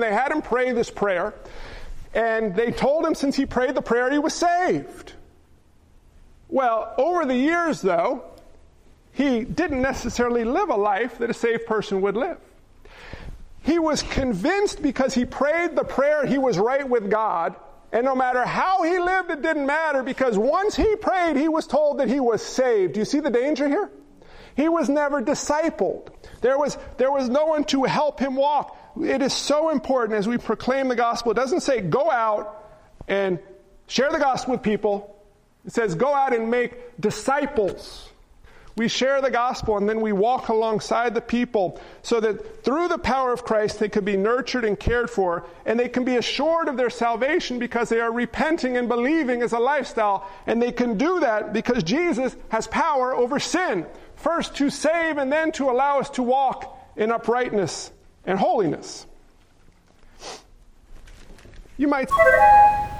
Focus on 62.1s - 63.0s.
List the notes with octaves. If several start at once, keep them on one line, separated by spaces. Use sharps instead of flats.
C#6
E5
C5
D#5
G#5